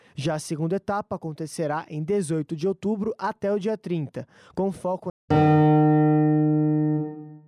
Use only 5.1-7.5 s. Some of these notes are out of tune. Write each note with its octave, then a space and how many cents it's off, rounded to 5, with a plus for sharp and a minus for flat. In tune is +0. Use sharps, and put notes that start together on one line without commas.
D#3 -35